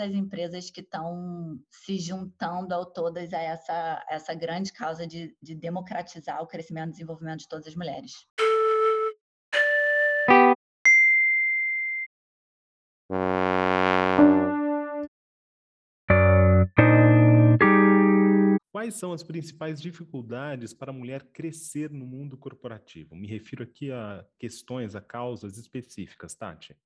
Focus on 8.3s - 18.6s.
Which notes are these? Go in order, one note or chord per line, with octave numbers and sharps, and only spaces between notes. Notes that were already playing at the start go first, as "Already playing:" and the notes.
A4
D5
B3 G4
C7
F#2
D4
F#2 F#3 D5
A#2 D4 D#4 C5 D#5
G3 D#4 G4 G#4